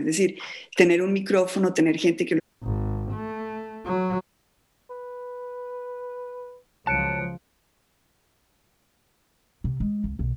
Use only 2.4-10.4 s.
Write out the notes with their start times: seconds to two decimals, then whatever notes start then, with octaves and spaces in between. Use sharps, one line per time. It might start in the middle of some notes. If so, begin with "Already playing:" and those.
2.63 G#1
3.11 A3
3.86 F#3
4.90 B4
6.87 C#2 F3 F#3 A5 F#6 C#7 D7
9.64 C3
9.80 G#3
10.04 C#2
10.19 B1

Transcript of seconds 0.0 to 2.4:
decir, tener un micrófono, tener gente que lo